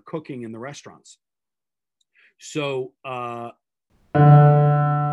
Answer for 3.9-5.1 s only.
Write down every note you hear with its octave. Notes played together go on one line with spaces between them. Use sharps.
D3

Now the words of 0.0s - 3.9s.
cooking in the restaurants. So uh,